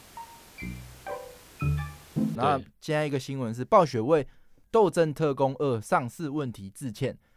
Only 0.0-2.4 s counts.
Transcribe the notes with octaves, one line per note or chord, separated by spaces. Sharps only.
A#5
B1 C7 D7
B4 C5 D5 G5
D#2 D3 E6 D#7
G#5 D6 A6
D#3 E3 A3 C4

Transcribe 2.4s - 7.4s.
对，然后现在一个新闻是暴雪为《斗阵特工二》上市问题致歉，